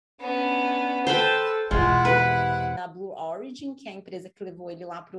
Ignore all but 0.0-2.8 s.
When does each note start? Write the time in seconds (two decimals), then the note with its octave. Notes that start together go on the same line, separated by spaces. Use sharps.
0.20 B3 C#4 D4
1.07 A4 B4 C5 G5 A5 B5
1.71 E2 B2 G#3 E4 F4 F#5
2.05 C3 B4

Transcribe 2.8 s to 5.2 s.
a Blue Origin, que é a empresa que levou ele lá para